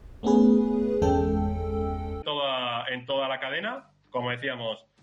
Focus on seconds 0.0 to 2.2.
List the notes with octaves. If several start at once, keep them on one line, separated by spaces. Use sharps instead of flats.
A3 B3 C#4 G#4 B4
G1 E2 G#3 C#4 A4 G5